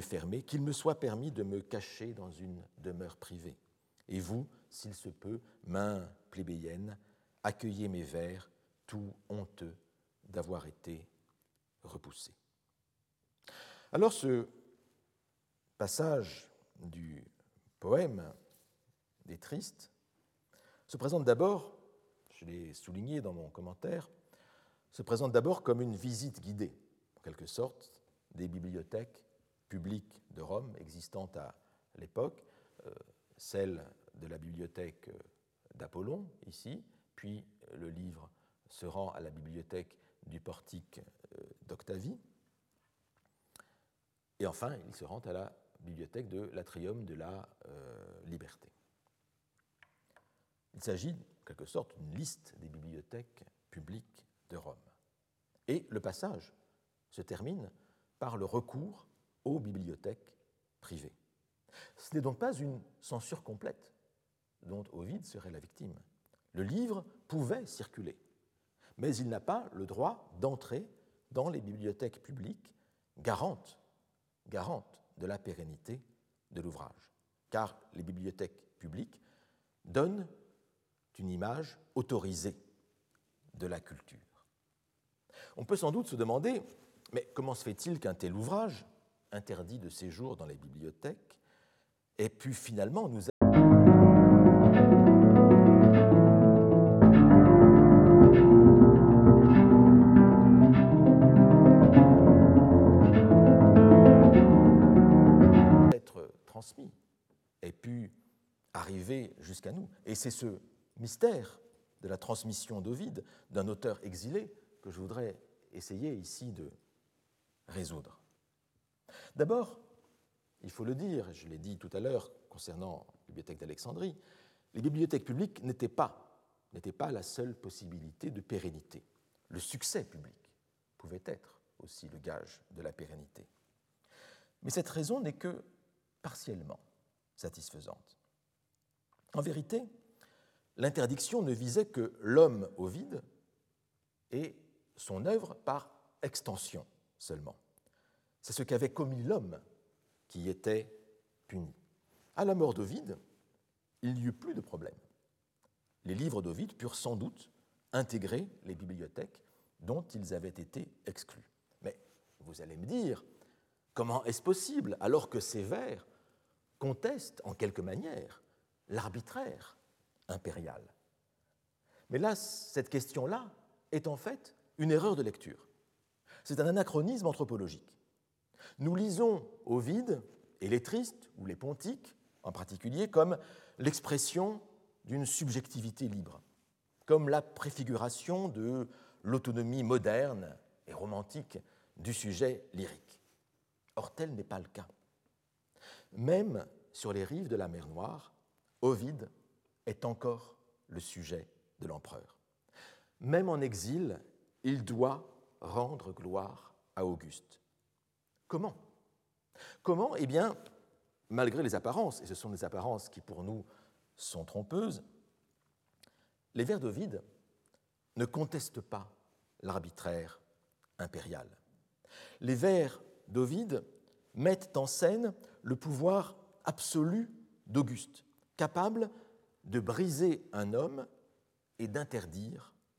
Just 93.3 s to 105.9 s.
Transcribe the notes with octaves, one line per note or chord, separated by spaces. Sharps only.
G#1
D#3
G#2
F#3
G#1
D#3
G#2
F#3
A2
B3
F#3
E4
A2
B3
F#3
E4
A2
A3
E3
A2
A2
A3
E3
A2
A1
D3
G2
F3
A1
D3
G2
F3
C2
F3
A#2
C2
C2
F3
A#2
C2
E2
G3
B2
E2
E2
G3
B2
E2
C3
G3
D#3
C4
C3
G3
D#3
C4
F#1
C#3
F2
F#1
F#1
C#3
F2
F#1
G#2
A3
E3
C4
G#2
A3
E3
C4
D#2
F#3
D#3
D#2
D#2
F#3
D#3
D#2
F#2
F#3
D#3